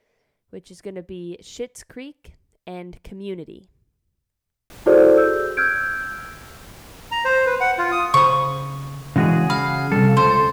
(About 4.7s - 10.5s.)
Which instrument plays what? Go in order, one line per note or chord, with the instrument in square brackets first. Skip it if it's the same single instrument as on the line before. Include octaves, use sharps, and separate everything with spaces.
[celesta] E4 F#4 G#4 A4 C5 D5
E6 G6
E6 F6 G6 G#6 D7
[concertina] A#5
C5
B4
F#5
F4
D#6
[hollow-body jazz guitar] C#3 C5 B5 [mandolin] C#6 D#6
[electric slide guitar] C#3 F#4 G#4 [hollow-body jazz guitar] E3 G#3
[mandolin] F5 [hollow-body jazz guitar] B5
[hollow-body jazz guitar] C3 D#3 G3 [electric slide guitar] A4
[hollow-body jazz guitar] C#2 [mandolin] C5